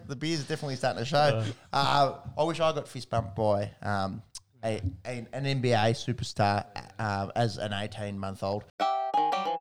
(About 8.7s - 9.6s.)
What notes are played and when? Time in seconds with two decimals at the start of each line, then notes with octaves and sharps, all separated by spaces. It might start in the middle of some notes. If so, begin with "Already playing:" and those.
8.80 G4 E5 F#5
9.14 D#3 G#4
9.32 F#3 G3 G4
9.45 E3 F3